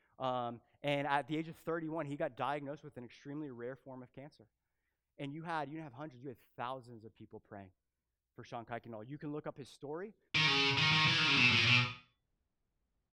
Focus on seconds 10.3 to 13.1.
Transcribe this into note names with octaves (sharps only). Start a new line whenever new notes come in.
D#3
C#3
D#3
D#3
E3
D#3
C#3
B2
A#2
B2